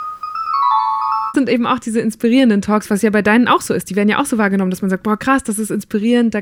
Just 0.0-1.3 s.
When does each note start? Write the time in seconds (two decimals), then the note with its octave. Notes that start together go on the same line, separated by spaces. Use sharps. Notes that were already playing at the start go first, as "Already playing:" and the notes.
Already playing: D#6
0.23 D#6
0.35 E6
0.46 D#6
0.53 C#6
0.62 B5
0.71 A5
0.79 C#6
1.01 D#6
1.12 E6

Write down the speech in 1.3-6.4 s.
sind eben auch diese inspirierenden Talks, was ja bei deinen auch so ist. Die werden ja auch so wahrgenommen, dass man sagt, boah krass, das ist inspirierend, da